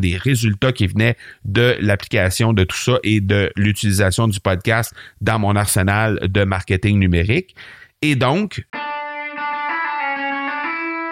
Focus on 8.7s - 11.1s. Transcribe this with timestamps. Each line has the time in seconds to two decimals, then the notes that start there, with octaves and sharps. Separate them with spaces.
8.75 D4
9.38 D4
9.53 D4
9.69 E4
9.84 D4
10.00 C#4
10.16 C#4
10.32 C#4
10.47 D4
10.64 E4